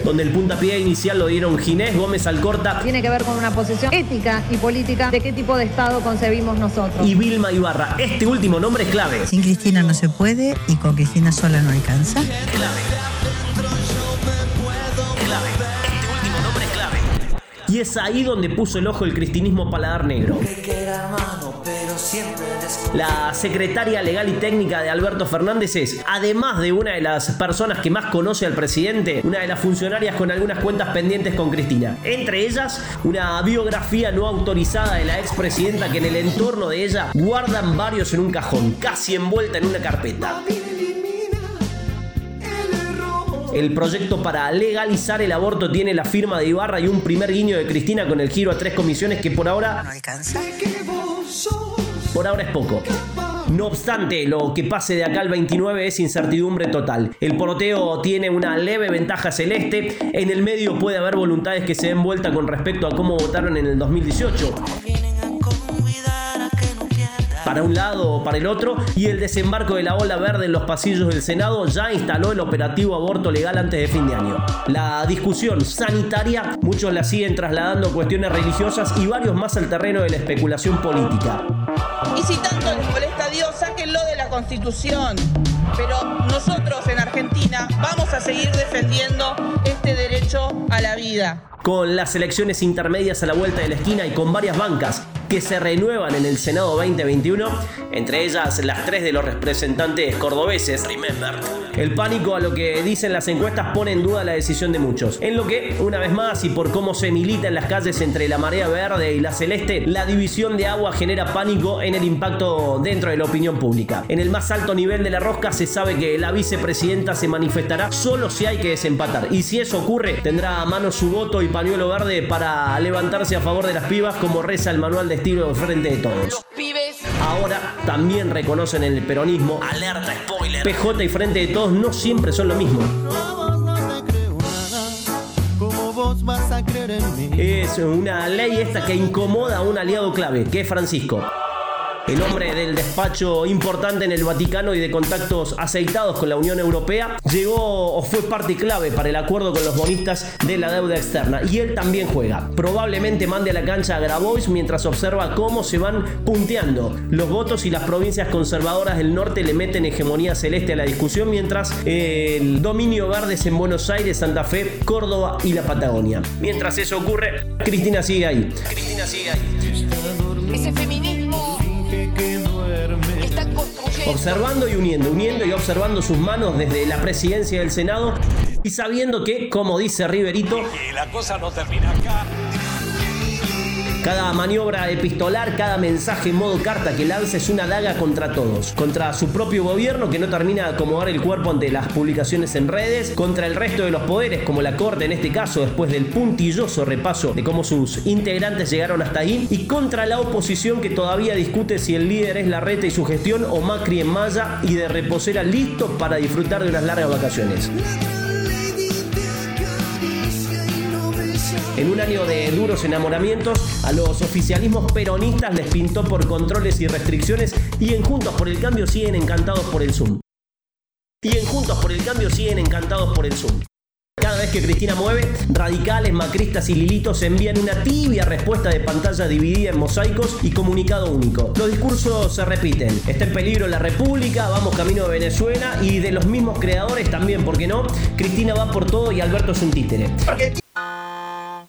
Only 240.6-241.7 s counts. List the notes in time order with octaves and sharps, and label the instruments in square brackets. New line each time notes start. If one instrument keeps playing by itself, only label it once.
[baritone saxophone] F3 [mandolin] D#6 F#6